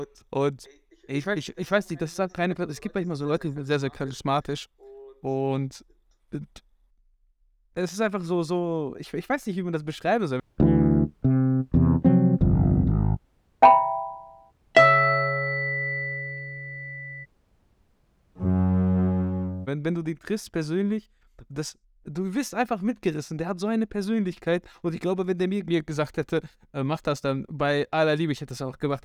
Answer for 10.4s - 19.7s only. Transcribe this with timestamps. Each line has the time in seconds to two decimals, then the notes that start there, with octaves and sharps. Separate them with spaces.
10.60 D2 E3
11.24 C3
11.74 E2 C3
12.04 C3 F3 F#3 C4
12.41 G1 C2 F2
12.87 G#1
13.62 E5 G5 A#5 B5
14.77 C#3 E5 E6 B6
18.40 F#2